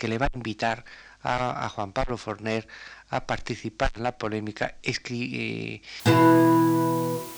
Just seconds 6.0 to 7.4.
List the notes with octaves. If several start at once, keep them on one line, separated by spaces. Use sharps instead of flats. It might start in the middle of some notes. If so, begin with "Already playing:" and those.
B2 E3 E4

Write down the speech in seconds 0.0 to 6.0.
que le va a invitar a, Juan Pablo Forner a participar en la polémica eh,